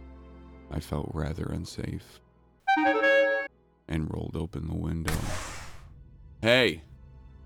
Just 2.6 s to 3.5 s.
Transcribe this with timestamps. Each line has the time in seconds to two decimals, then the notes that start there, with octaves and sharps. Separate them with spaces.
2.68 G5
2.77 D#4
2.85 C#5
2.94 A4
3.03 C#5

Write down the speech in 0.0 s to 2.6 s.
I felt rather unsafe